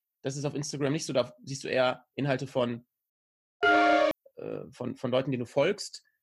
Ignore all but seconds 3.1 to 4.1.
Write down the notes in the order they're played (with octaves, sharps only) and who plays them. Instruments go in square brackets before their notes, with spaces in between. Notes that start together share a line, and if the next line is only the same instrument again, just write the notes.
[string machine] D#4 C#5 D5 [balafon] G#4 [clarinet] F5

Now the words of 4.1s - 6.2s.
äh, von, von Leuten, denen du folgst.